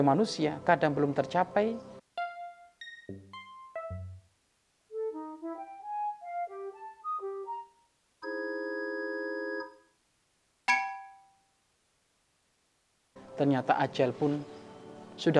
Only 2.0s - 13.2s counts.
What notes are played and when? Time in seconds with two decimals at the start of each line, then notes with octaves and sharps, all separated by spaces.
2.18 F5
2.81 A#6
3.09 G2
3.33 C6
3.76 E5
3.90 F#2
4.91 A4
5.13 D#4
5.41 E4
5.57 G5
5.82 G#5
6.23 F5
6.48 G4
6.73 A5
7.03 D#6
7.21 G4
7.46 A#5
8.23 D#4 E4 G#4 C5 G#6
10.68 G5 B5 G#6 C#7 D7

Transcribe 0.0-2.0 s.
manusia kadang belum tercapai,